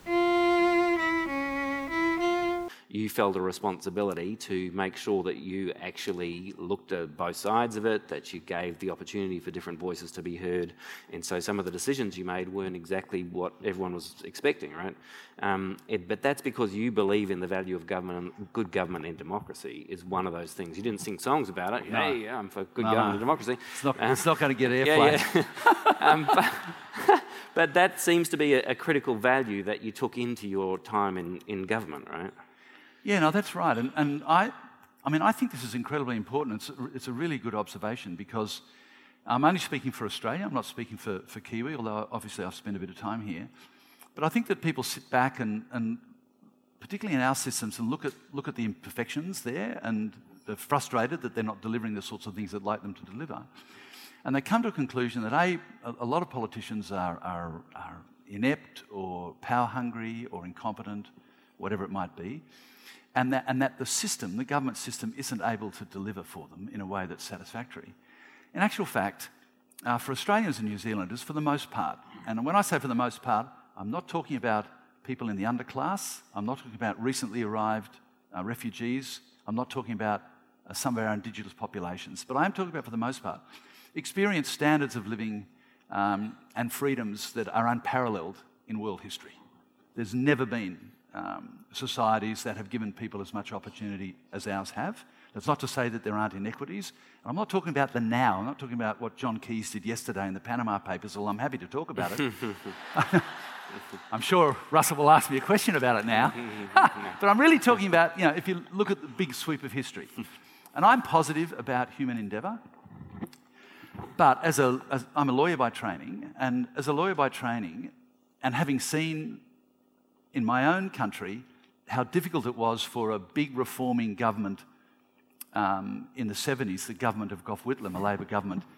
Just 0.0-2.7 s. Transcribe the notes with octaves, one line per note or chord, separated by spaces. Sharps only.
F4
E4
C#4
E4
F4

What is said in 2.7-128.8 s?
you felt a responsibility to make sure that you actually looked at both sides of it, that you gave the opportunity for different voices to be heard. And so some of the decisions you made weren't exactly what everyone was expecting, right? Um, it, but that's because you believe in the value of government, and good government and democracy is one of those things. You didn't sing songs about it. No. Hey, I'm for good no, government and democracy. It's not, not going to get airplay. Yeah, yeah. um, but, but, that seems to be a, a, critical value that you took into your time in, in government, right? Yeah, no, that's right. And, and I, I mean, I think this is incredibly important. It's a, it's a really good observation because I'm only speaking for Australia. I'm not speaking for, for Kiwi, although obviously I've spent a bit of time here. But I think that people sit back and, and particularly in our systems, and look at, look at the imperfections there and they're frustrated that they're not delivering the sorts of things they'd like them to deliver. And they come to a conclusion that A, a lot of politicians are, are, are inept or power hungry or incompetent, whatever it might be, and that, and that the system, the government system, isn't able to deliver for them in a way that's satisfactory. In actual fact, uh, for Australians and New Zealanders, for the most part, and when I say for the most part, I'm not talking about people in the underclass, I'm not talking about recently arrived uh, refugees, I'm not talking about uh, some of our indigenous populations, but I am talking about, for the most part, experience standards of living um, and freedoms that are unparalleled in world history. There's never been um, societies that have given people as much opportunity as ours have. That's not to say that there aren't inequities. And I'm not talking about the now. I'm not talking about what John Keys did yesterday in the Panama Papers, although I'm happy to talk about it. I'm sure Russell will ask me a question about it now. but I'm really talking about, you know, if you look at the big sweep of history. And I'm positive about human endeavour. But as a, as, I'm a lawyer by training, and as a lawyer by training, and having seen in my own country how difficult it was for a big reforming government um, in the 70s, the government of Gough Whitlam, a Labor government,